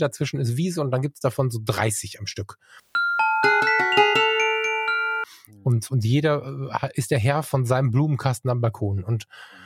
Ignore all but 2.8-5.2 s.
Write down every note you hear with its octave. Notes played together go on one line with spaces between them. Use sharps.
F6
A5
G#4 F#6
A4
B6
F#4
G#4 F7
A4 F7
D7
D7
F6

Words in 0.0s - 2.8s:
Dazwischen ist Wiese und dann gibt's davon so 30 am Stück.